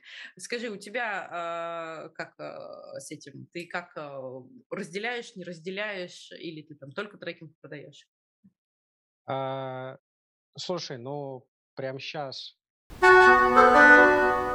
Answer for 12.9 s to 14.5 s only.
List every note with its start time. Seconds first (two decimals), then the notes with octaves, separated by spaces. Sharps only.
13.02 F#4 F#5 A5
13.20 F#5 A5
13.27 B3
13.50 B3
13.56 A4 C5
13.74 D4 B4 D5
13.98 F#4
14.21 B3